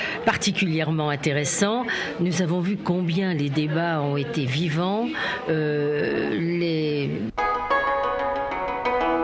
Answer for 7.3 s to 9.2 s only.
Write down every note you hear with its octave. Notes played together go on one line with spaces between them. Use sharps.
B3 G#4
B3
C#3 C#5
C#3
B3
C#3
C#3
F#3
B3
B3
E3